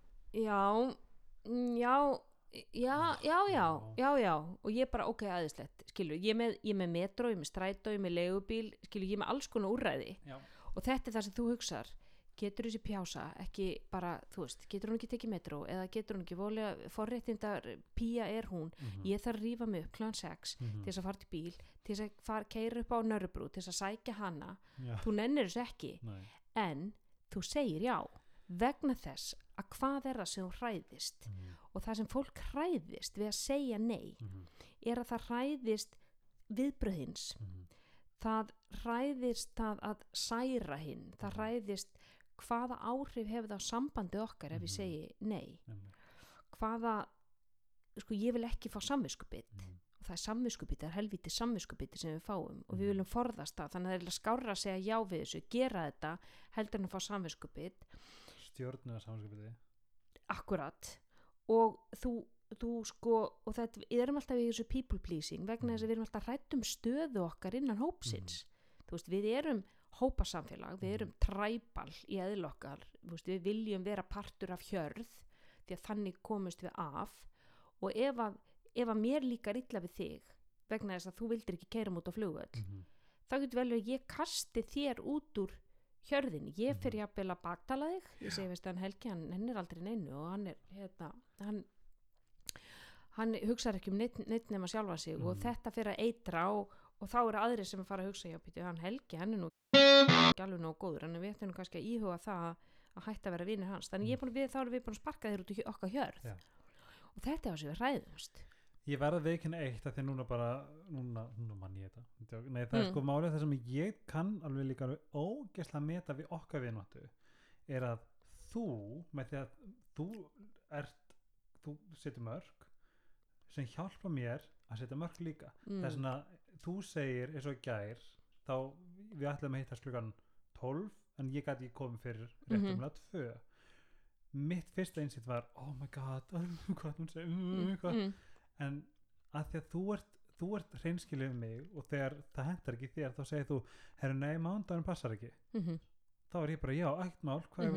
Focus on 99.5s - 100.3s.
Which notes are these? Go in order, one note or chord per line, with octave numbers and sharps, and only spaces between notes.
C#4
E2